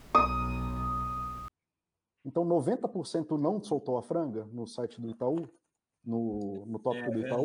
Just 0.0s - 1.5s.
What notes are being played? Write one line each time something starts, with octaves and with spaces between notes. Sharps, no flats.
B1 D#6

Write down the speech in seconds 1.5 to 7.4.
Então 90% não soltou a franga no site do Itaú, no, no tópico é, do Itaú.